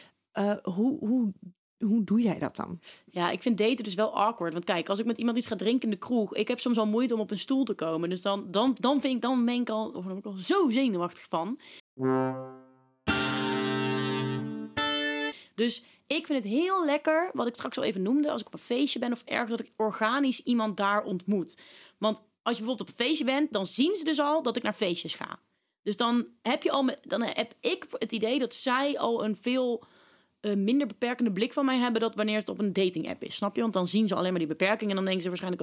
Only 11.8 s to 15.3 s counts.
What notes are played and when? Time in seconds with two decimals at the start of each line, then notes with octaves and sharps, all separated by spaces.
12.00 C3
13.08 C3 A3 D4 G4 F6
14.77 D4 A4